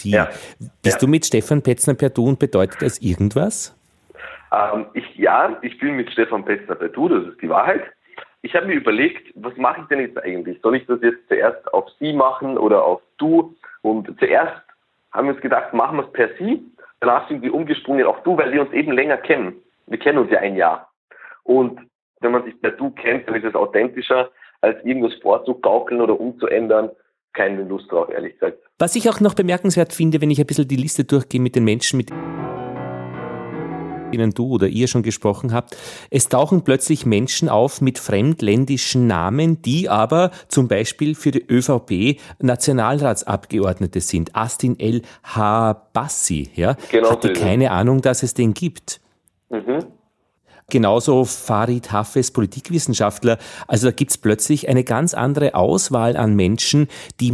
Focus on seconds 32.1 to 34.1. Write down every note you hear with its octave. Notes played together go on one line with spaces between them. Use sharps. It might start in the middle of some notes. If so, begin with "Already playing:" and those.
Already playing: E1 D#2 C#3 E3
C#2 B2 B3 E4
C#4
B3
C#4
B1 B2
B1 A#2 B3
A#3
D#2 C#3 E3 A#3
G#4
F#4
G#4
C#3 E3 F#4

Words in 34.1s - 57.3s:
denen du oder ihr schon gesprochen habt, es tauchen plötzlich Menschen auf mit fremdländischen Namen, die aber zum Beispiel für die ÖVP Nationalratsabgeordnete sind. Astin El Habassi, ja, genau hatte keine Ahnung, dass es den gibt. Mhm. Genauso Farid Hafez, Politikwissenschaftler. Also da gibt's plötzlich eine ganz andere Auswahl an Menschen, die